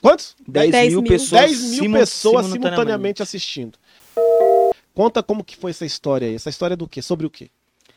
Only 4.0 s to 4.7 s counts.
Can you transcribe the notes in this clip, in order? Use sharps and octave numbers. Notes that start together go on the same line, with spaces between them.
A#4 E5
G4 F5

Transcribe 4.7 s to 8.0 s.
Conta como que foi essa história aí. Essa história é do quê? Sobre o quê?